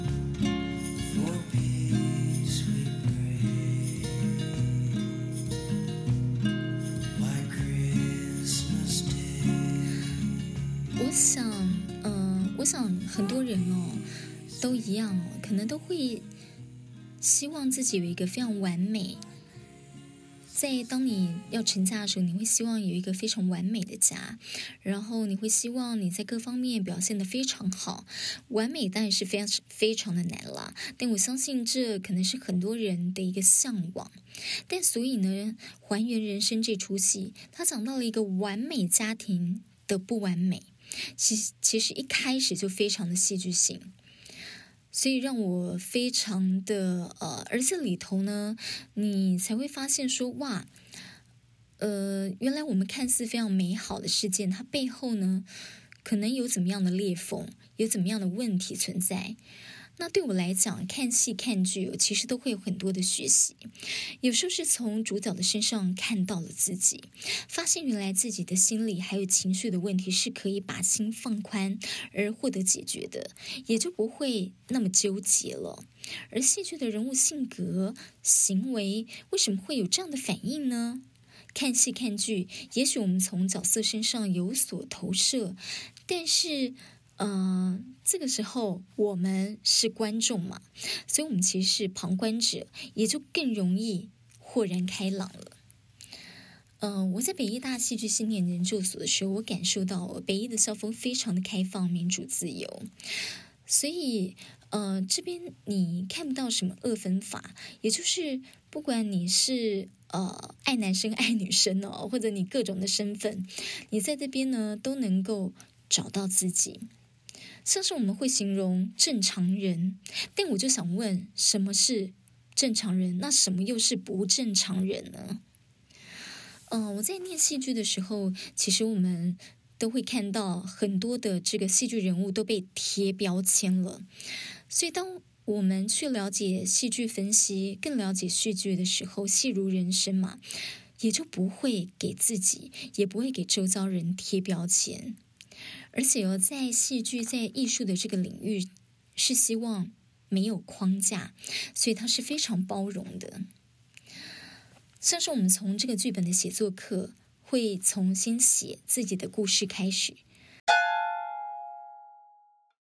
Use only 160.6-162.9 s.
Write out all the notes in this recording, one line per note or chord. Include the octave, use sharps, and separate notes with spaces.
F5 G#5 A5 F#6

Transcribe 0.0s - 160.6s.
我想，嗯、我想很多人哦。都一样哦，可能都会希望自己有一个非常完美。在当你要成家的时候，你会希望有一个非常完美的家，然后你会希望你在各方面表现得非常好。完美当然是非常非常的难了，但我相信这可能是很多人的一个向往。但所以呢，还原人生这出戏，他讲到了一个完美家庭的不完美，其实其实一开始就非常的戏剧性。所以让我非常的呃，而这里头呢，你才会发现说哇，呃，原来我们看似非常美好的事件，它背后呢，可能有怎么样的裂缝，有怎么样的问题存在。那对我来讲，看戏看剧，其实都会有很多的学习。有时候是从主角的身上看到了自己，发现原来自己的心理还有情绪的问题是可以把心放宽而获得解决的，也就不会那么纠结了。而戏剧的人物性格、行为，为什么会有这样的反应呢？看戏看剧，也许我们从角色身上有所投射，但是。嗯、呃，这个时候我们是观众嘛，所以我们其实是旁观者，也就更容易豁然开朗了。嗯、我在北艺大戏剧系念研究所的时候，我感受到北艺的校风非常的开放、民主、自由，所以呃，这边你看不到什么二分法，也就是不管你是呃爱男生爱女生哦，或者你各种的身份，你在这边呢都能够找到自己。像是我们会形容正常人，但我就想问，什么是正常人？那什么又是不正常人呢？嗯、我在念戏剧的时候，其实我们都会看到很多的这个戏剧人物都被贴标签了。所以，当我们去了解戏剧分析，更了解戏剧的时候，戏如人生嘛，也就不会给自己，也不会给周遭人贴标签。而且哦，在戏剧、在艺术的这个领域，是希望没有框架，所以它是非常包容的。像是我们从这个剧本的写作课，会重新写自己的故事开始。